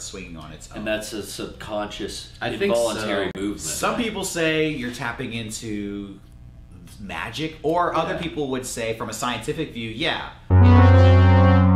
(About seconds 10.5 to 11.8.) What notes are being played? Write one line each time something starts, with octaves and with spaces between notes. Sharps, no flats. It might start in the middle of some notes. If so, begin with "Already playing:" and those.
Already playing: F#2 F#3
B3
C4
C4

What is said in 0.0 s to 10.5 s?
swinging on its own. And that's a subconscious, I involuntary so. movement. Some people say you're tapping into magic, or other people would say, from a scientific view, yeah,